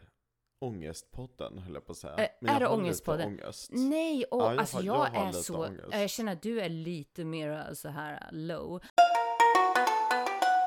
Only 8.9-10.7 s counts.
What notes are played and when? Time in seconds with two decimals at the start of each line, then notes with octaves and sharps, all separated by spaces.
8.98 F5
9.15 A#4
9.40 A#4
9.55 F#4
9.75 B3
9.87 A4
10.11 B3
10.26 G4
10.42 F#5